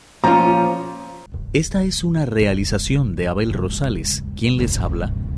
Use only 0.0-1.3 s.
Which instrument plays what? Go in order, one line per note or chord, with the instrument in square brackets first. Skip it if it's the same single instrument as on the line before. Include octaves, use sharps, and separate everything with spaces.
[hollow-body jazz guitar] A#2 F3 C#4 F4 [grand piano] A#5